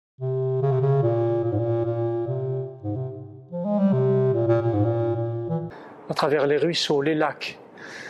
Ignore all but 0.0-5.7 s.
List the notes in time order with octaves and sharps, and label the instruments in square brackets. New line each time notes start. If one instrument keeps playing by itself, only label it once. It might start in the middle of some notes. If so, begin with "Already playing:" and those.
[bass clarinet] C3
C#3
C3
C#3
A#2
A#2
G#2
A#2
A#2
C3
G#2
C3
F3
G#3
G3
C3
A#2
A#2
A#2
G#2
A#2
A#2
E3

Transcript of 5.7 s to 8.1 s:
à travers les ruisseaux, les lacs,